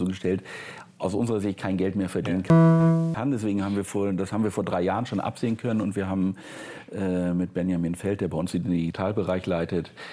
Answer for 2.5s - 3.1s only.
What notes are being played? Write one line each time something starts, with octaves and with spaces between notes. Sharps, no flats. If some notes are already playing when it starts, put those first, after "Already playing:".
Already playing: E3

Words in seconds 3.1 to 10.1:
kann. Deswegen haben wir vor, das haben wir vor drei Jahren schon absehen können und wir haben äh, mit Benjamin Feld, der bei uns den Digitalbereich leitet,